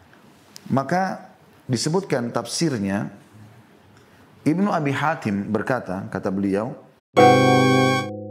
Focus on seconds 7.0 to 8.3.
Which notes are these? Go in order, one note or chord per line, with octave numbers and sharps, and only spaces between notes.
G#2 C3 F4 F#4 B4 F#5 G5 C#6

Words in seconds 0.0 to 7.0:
maka disebutkan tafsirnya Ibnu Abi Hatim berkata, kata beliau